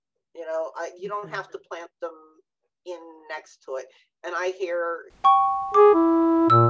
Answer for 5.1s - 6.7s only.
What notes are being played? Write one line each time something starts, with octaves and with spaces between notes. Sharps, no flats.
G5 C#6
G#4 D6
E4
A#2 E6